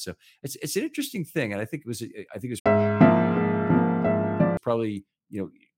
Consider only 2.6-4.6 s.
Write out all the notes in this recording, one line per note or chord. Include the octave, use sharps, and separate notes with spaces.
G#2 E5
F3 A#3 E5
G#2
F3 A#3
G#2 E5
F3 D5